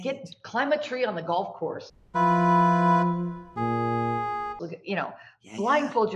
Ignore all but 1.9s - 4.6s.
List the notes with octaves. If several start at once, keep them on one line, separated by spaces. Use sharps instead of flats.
F3 E4 F4 B4
A#2 G#4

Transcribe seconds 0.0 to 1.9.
get climb a tree on the golf course.